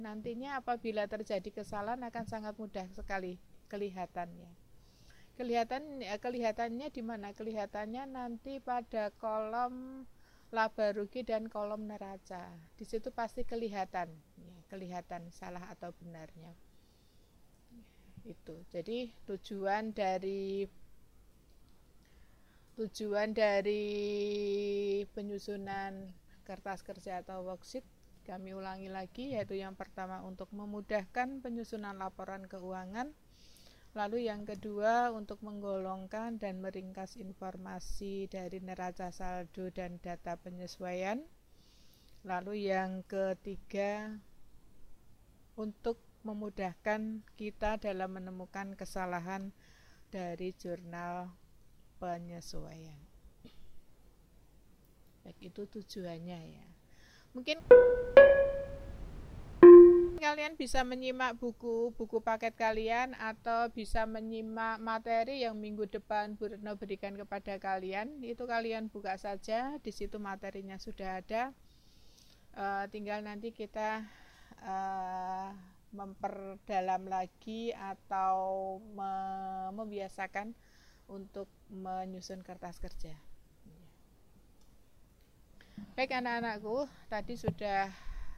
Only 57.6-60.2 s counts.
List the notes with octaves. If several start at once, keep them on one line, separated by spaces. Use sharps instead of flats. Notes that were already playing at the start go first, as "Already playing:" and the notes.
B4
C#5
F4